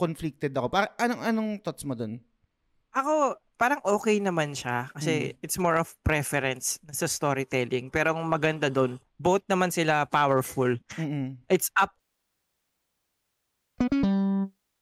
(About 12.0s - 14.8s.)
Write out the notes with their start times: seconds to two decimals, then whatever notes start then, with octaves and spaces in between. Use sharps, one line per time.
13.80 B3
13.92 C#4
14.03 G3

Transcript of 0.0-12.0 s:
conflicted ako. Para, anong, anong thoughts mo dun? Ako, parang okay naman siya kasi mm. it's more of preference sa storytelling. Pero ang maganda doon, both naman sila powerful. Mm-mm. It's up